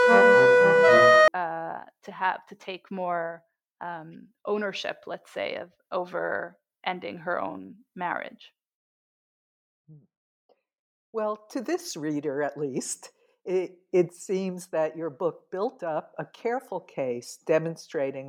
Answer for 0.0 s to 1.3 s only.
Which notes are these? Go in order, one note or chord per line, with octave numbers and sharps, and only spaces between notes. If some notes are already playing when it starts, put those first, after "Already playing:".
Already playing: B4
G3 A#3
C3
E3 G3
E5
A#2 D#5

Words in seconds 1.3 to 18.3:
uh, to have to take more um, ownership let's say of over ending her own marriage. Well to this reader at least it, it seems that your book built up a careful case demonstrating